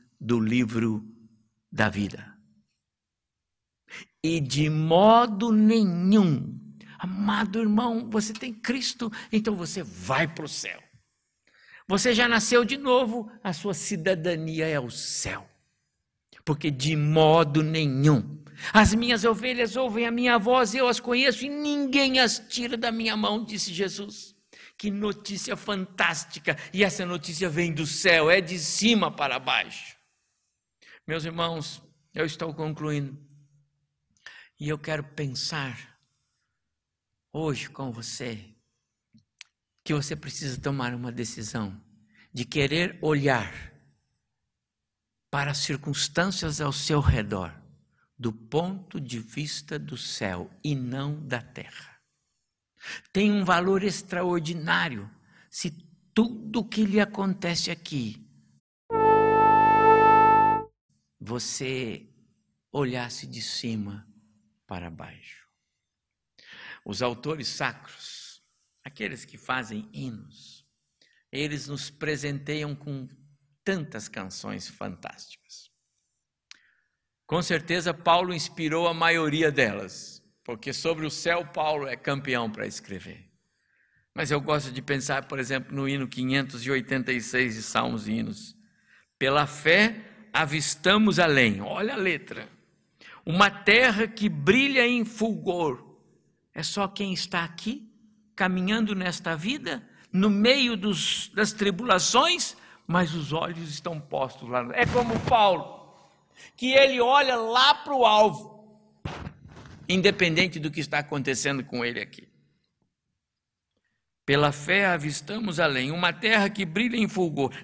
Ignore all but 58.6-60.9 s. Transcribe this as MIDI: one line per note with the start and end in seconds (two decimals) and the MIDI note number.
58.92 60.58 32
58.92 60.58 69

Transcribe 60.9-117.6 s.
você olhasse de cima para baixo. Os autores sacros aqueles que fazem hinos, eles nos presenteiam com tantas canções fantásticas. Com certeza, Paulo inspirou a maioria delas, porque sobre o céu, Paulo é campeão para escrever. Mas eu gosto de pensar, por exemplo, no hino 586 de Salmos e Hinos. Pela fé avistamos além, olha a letra. Uma terra que brilha em fulgor. É só quem está aqui caminhando nesta vida, no meio dos, das tribulações, mas os olhos estão postos lá. É como Paulo, que ele olha lá para o alvo, independente do que está acontecendo com ele aqui. Pela fé avistamos além, uma terra que brilha em fulgor.